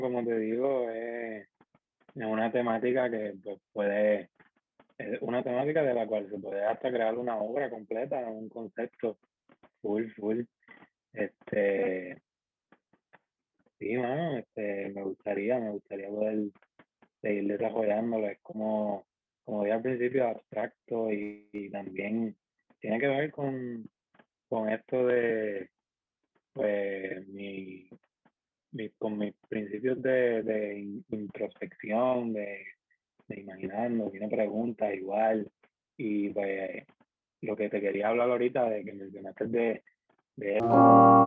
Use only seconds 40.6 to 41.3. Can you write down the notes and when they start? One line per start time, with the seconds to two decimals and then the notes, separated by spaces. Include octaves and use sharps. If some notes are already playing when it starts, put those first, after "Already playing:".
Already playing: A#2
40.70 G3 A#3 C#4